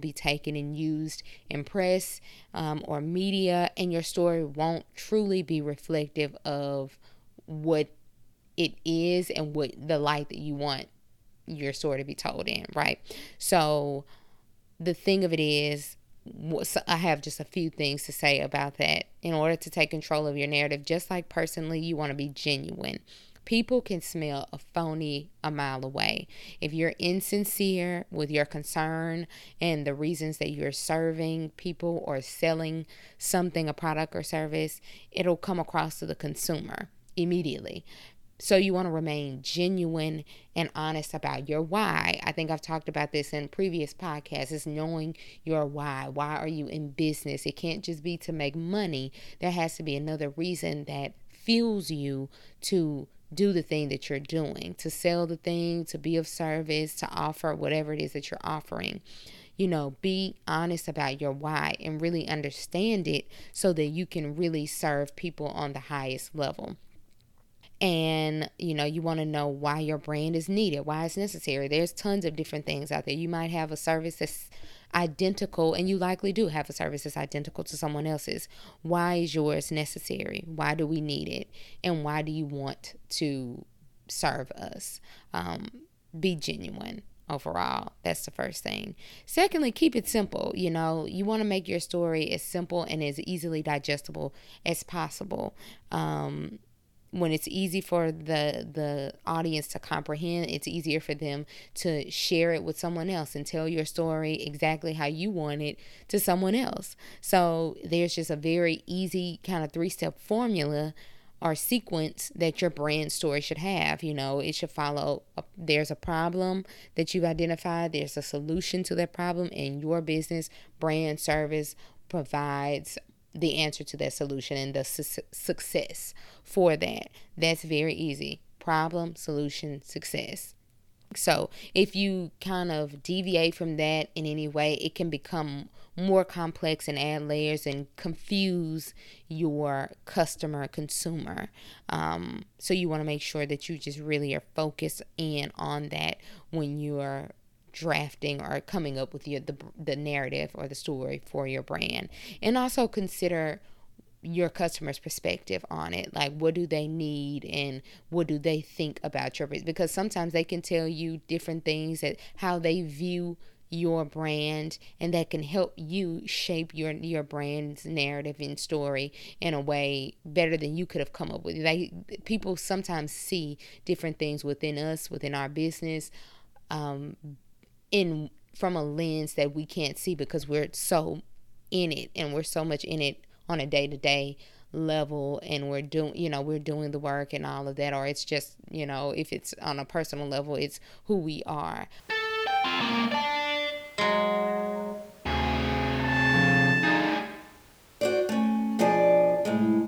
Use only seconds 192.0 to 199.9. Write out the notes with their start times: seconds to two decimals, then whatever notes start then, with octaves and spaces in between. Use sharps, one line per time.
192.10 A4
192.47 G5
192.64 C4 F4
192.79 C#2 A#3
193.11 D5 A5
193.98 F#3 G#3
195.26 D2 C3 G#4
196.00 A5
196.33 D3 F3 F5
196.83 G3 D#4 G#4
198.01 F#4 C5 D5
198.29 A3 C#4
198.79 B2 F3 D4 G#4 D5 A5
199.45 A2 C3 G#3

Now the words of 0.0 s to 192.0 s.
be taken and used in press um, or media, and your story won't truly be reflective of what it is and what the light that you want your story to be told in, right? So the thing of it is, I have just a few things to say about that. In order to take control of your narrative, just like personally, you want to be genuine. People can smell a phony a mile away. If you're insincere with your concern and the reasons that you're serving people or selling something, a product or service, it'll come across to the consumer immediately. So you want to remain genuine and honest about your why. I think I've talked about this in previous podcasts. Is knowing your why. Why are you in business? It can't just be to make money. There has to be another reason that fuels you to do the thing that you're doing, to sell the thing, to be of service, to offer whatever it is that you're offering. You know, be honest about your why and really understand it so that you can really serve people on the highest level and you know you want to know why your brand is needed why it's necessary. There's tons of different things out there. You might have a service that's identical and you likely do have a service that's identical to someone else's. Why is yours necessary? Why do we need it? And why do you want to serve us? Um, be genuine overall. That's the first thing. Secondly keep it simple. You know you want to make your story as simple and as easily digestible as possible. Um, when it's easy for the the audience to comprehend it's easier for them to share it with someone else and tell your story exactly how you want it to someone else so there's just a very easy kind of three step formula or sequence that your brand story should have. You know, it should follow a, there's a problem that you've identified, there's a solution to that problem, and your business, brand, service provides the answer to that solution and the su- success for that. That's very easy. Problem, solution, success. So, if you kind of deviate from that in any way, it can become more complex and add layers and confuse your customer consumer. Um, so, you want to make sure that you just really are focused in on that when you're drafting or coming up with your the, the narrative or the story for your brand. And also consider your customer's perspective on it. Like what do they need and what do they think about your because sometimes they can tell you different things that how they view your brand and that can help you shape your your brand's narrative and story in a way better than you could have come up with. They people sometimes see different things within us within our business um, in from a lens that we can't see because we're so in it and we're so much in it on a day to day level and we're doing you know we're doing the work and all of that or it's just you know if it's on a personal level it's who we are.